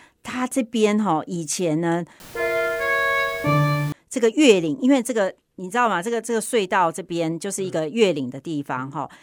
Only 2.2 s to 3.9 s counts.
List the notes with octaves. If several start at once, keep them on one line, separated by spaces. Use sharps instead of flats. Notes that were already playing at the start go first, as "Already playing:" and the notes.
F4 A#4 E5
C#5
D3 D4 D5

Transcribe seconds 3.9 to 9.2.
这个月岭，因为这个你知道吗？这个这个隧道这边就是一个月岭的地方哈。